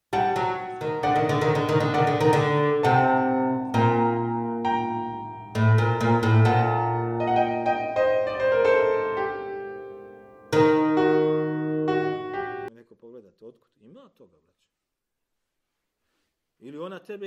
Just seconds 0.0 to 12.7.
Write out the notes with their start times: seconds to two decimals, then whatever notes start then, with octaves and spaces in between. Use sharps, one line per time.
0.13 G3 F#5 A5
0.36 F#3
0.81 D#3
1.03 D3 D5 F#5
1.16 D#3
1.29 D3
1.41 D#3
1.55 D3
1.69 D#3
1.80 D3
1.94 D#3 D5 F#5
2.07 D3
2.21 D#3
2.33 D3
2.83 C3 F#5 A5
3.74 A#2 G5 A#5
4.65 G5 A#5
5.55 A2
5.78 A#2
6.01 A#2
6.23 A2
6.45 A#2 F#5 A5
7.20 D#5
7.27 F#5
7.36 D#5 G5
7.66 D#5 G5
7.96 C5 D#5
8.27 D5
8.40 C5
8.52 A#4
8.64 A4 C5
9.17 G4
10.53 D#3
10.97 F#4
11.88 F#4
12.34 G4